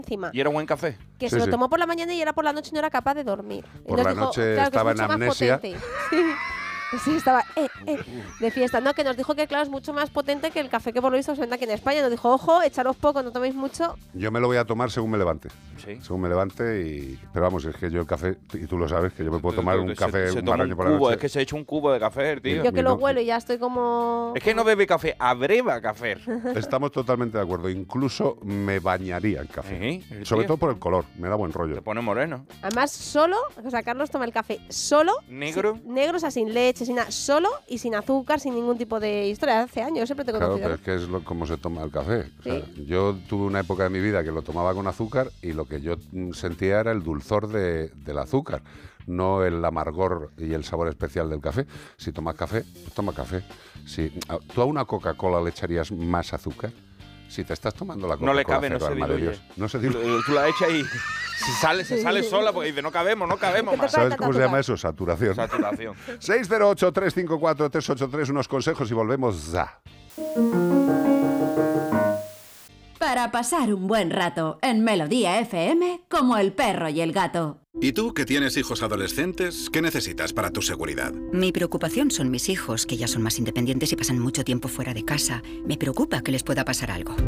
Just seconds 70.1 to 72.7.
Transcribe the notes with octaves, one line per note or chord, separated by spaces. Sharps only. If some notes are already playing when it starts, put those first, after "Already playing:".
D#4
A#3
F3
C#4
D#3
C#4
D#3
D#3
D#3
D#3
G#2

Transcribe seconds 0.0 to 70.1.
encima. Y era buen café. Que se lo tomó por la mañana y era por la noche y no era capaz de dormir. Por la dijo, noche claro, que es estaba en amnesia. Sí. Estaba eh, eh, de fiesta. No, que nos dijo que, claro, es mucho más potente que el café que por lo visto se vende aquí en España. Nos dijo, ojo, echaros poco, no toméis mucho. Yo me lo voy a tomar según me levante. Sí. Según me levante y... Pero vamos, es que yo el café, y tú lo sabes, que yo me puedo tomar un Se- café, se un por la cubo, noche. es que se echa un cubo de café, el tío. Yo que lo huelo y ya estoy como... Es que no bebe café, abreva café. Estamos totalmente de acuerdo. Incluso me bañaría en café. Sí, el Sobre tío. todo por el color. Me da buen rollo. Te pone moreno. Además, solo, o sea, Carlos toma el café solo. ¿Negro? sin- negro, o sea, sin leche, Solo y sin azúcar, sin ningún tipo de historia. Hace años siempre te he Claro, conocido. pero es que es lo, como se toma el café. O sea, Yo tuve una época de mi vida que lo tomaba con azúcar y lo que yo mm, sentía era el dulzor de- del azúcar, no el amargor y el sabor especial del café. Si tomas café, pues toma café. Si, ah, ¿Tú a una Coca-Cola le echarías más azúcar? Si te estás tomando la Coca-Cola No le cabe, no se diluye. Dios. No se Tú, diluye. tú la echas y si sale, se sale sola porque dice, no cabemos, no cabemos más. ¿Sabes cómo se llama eso? Saturación. Saturación. 608-354-383, unos consejos y volvemos ya.